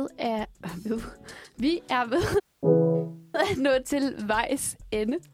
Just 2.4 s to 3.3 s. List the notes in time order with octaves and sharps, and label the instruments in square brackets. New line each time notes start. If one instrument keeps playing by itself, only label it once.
[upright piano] C#3 E3 B3 E4